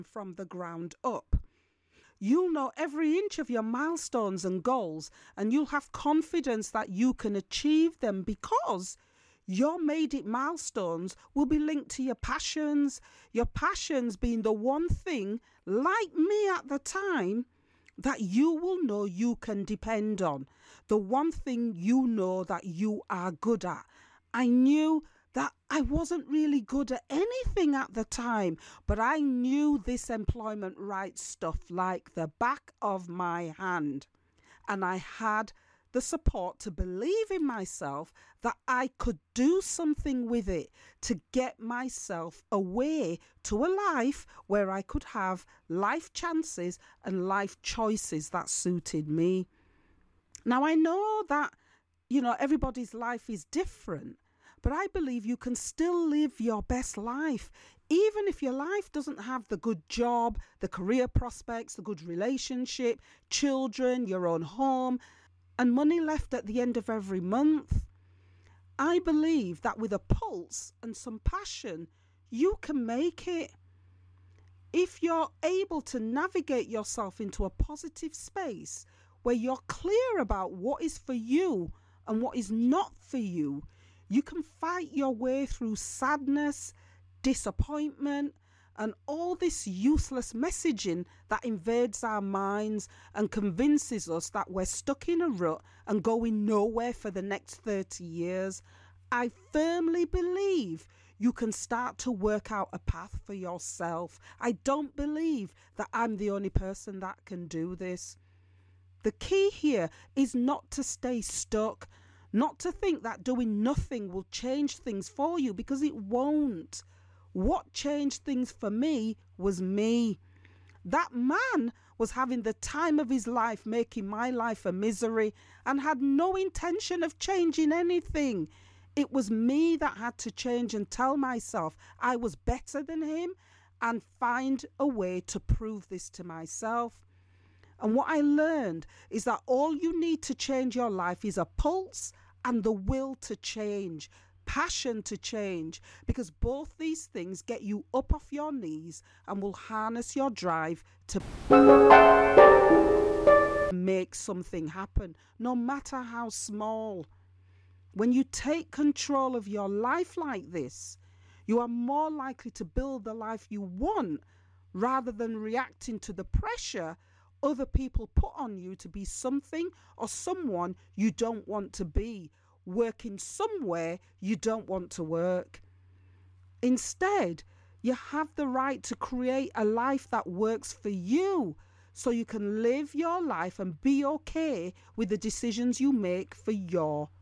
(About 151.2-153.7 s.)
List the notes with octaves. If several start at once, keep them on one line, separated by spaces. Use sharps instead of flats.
C#4 G#4 C5 F#5 E6
G#4 C#5
E5 F#5 G5 A5 C6
G4 A4 C5 D5 G#5 A#5
E4 G#4
D5